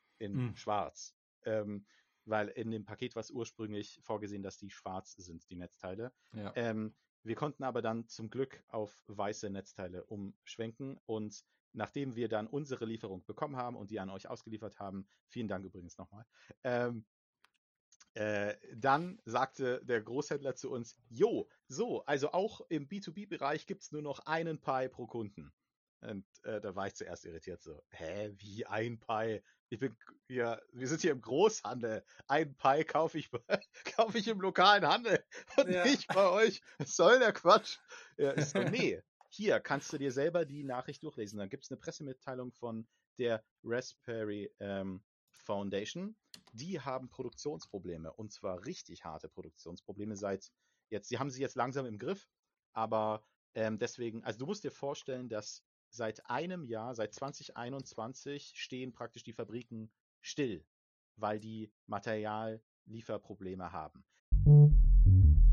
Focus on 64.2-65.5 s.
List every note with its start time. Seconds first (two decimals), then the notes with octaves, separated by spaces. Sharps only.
64.32 G1
64.46 D3
64.71 F1
64.84 F1
65.06 F#2
65.22 D2
65.36 E1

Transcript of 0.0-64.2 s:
in mhm. Schwarz. Ähm, weil in dem Paket war es ursprünglich vorgesehen, dass die schwarz sind, die Netzteile. Ja. Ähm, wir konnten aber dann zum Glück auf weiße Netzteile umschwenken und nachdem wir dann unsere Lieferung bekommen haben und die an euch ausgeliefert haben, vielen Dank übrigens nochmal, ähm, äh, dann sagte der Großhändler zu uns, jo, so, also auch im B2B-Bereich gibt es nur noch einen Pi pro Kunden. Und äh, da war ich zuerst irritiert, so, hä, wie ein Pi? Ich bin hier, wir sind hier im Großhandel. Ein Pi kaufe ich, kaufe ich im lokalen Handel und ja. nicht bei euch. Was soll der Quatsch? Ja, ist so, nee, hier kannst du dir selber die Nachricht durchlesen. Dann gibt es eine Pressemitteilung von der Raspberry ähm, Foundation. Die haben Produktionsprobleme und zwar richtig harte Produktionsprobleme seit jetzt. Sie haben sie jetzt langsam im Griff, aber ähm, deswegen, also du musst dir vorstellen, dass seit einem Jahr, seit 2021 stehen praktisch die Fabriken still, weil die Materiallieferprobleme haben.